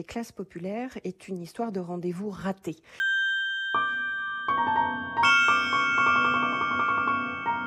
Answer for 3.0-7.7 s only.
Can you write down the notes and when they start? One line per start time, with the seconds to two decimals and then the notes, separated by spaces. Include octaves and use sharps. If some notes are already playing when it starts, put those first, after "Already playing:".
Already playing: G6 G7
3.74 D6
4.48 C#6
4.58 A#5
4.67 A5
4.76 A#5
5.17 A#5
5.23 C#6 F6 C#7 E7 G7
5.48 D6
5.73 C#6
5.98 C#6
6.06 D6
6.16 C#6
6.25 D6
6.34 C#6
6.43 D6
6.53 C#6
6.61 D6
6.71 C#6
6.79 D6
6.88 C#6
6.98 D6
7.07 C#6
7.46 A#5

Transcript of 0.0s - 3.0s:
les classes populaires est une histoire de rendez-vous raté.